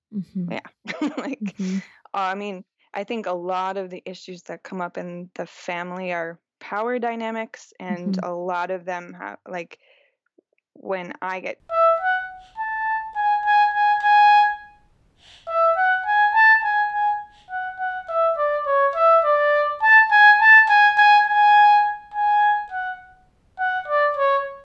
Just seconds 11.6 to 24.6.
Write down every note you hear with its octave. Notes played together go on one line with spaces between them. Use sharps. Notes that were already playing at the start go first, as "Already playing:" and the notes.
E5
F#5
A5
G#5
G#5
G#5
G#5
E5
F#5
G#5
A5
G#5
G#5
F#5
F#5
E5
D5
C#5
E5
D5
A5
G#5
A5
G#5
G#5
G#5
G#5
F#5
F#5
D5
C#5